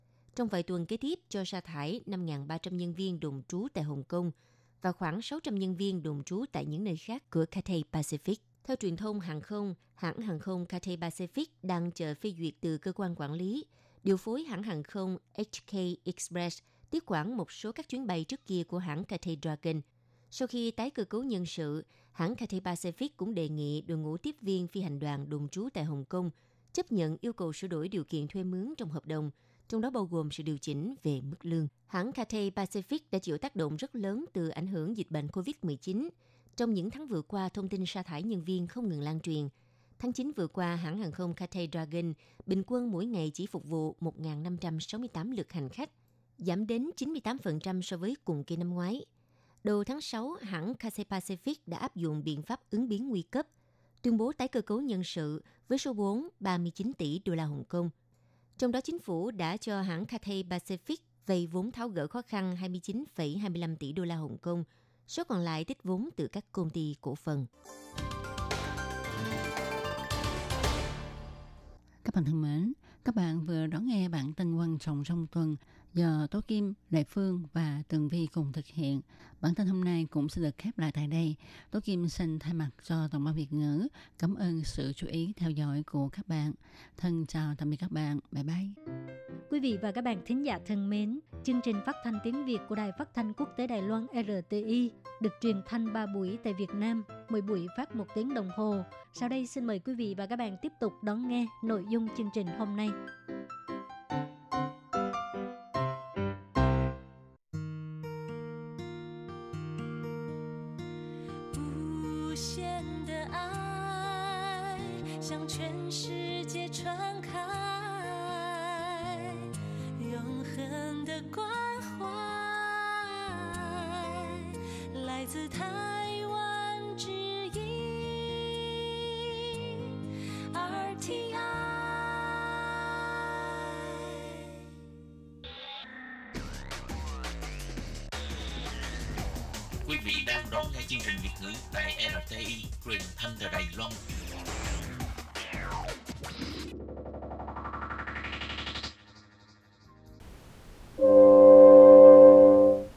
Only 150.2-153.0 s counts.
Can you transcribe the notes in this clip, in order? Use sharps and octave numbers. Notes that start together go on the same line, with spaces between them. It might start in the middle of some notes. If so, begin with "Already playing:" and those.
G2 D4 C5